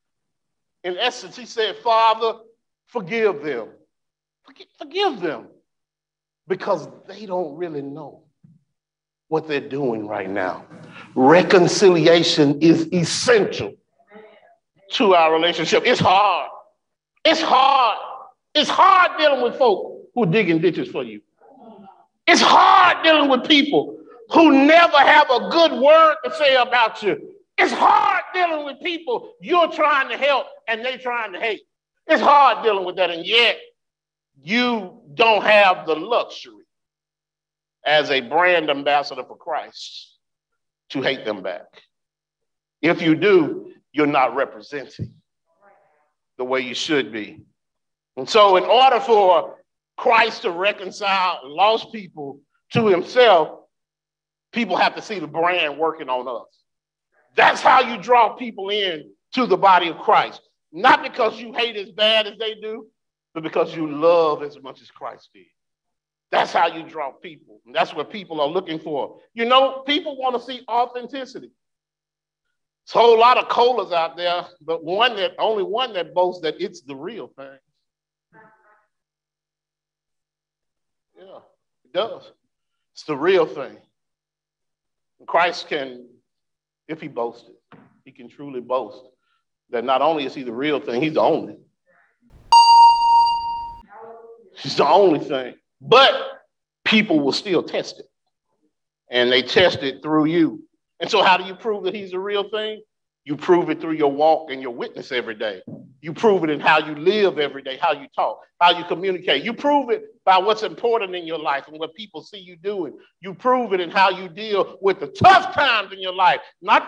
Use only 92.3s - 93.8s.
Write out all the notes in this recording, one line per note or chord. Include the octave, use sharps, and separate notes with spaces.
A#5